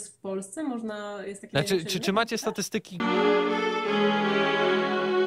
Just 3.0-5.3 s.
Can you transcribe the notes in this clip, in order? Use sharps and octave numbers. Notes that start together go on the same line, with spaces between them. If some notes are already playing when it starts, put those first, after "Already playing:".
Already playing: F#3 A#3 D4
G#4
A4
E3 G#3 C#4 G#4
G4
F#4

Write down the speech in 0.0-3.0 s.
w Polsce można, jest takie... Znaczy, czy, czy macie statystyki,